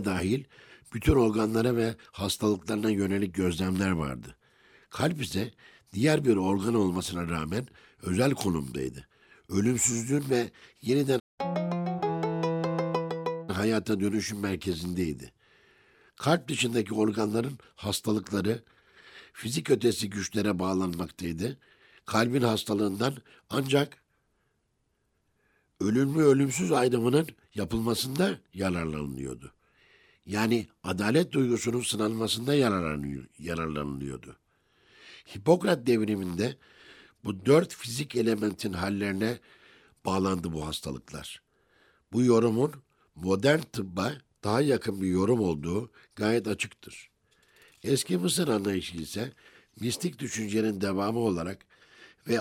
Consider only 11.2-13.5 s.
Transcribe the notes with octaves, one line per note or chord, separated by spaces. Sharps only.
F3 C#4
D#4
F4
F#4
E3 G#4
A4
B4
C5
C5
B4
B4
B4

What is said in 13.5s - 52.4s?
hayata dönüşüm merkezindeydi. Kalp dışındaki organların hastalıkları fizik ötesi güçlere bağlanmaktaydı. Kalbin hastalığından ancak ölümlü ölümsüz ayrımının yapılmasında yararlanılıyordu. Yani adalet duygusunun sınanmasında yararlanılıyordu. Hipokrat devriminde bu dört fizik elementin hallerine bağlandı bu hastalıklar. Bu yorumun modern tıbba daha yakın bir yorum olduğu gayet açıktır. Eski Mısır anlayışı ise mistik düşüncenin devamı olarak ve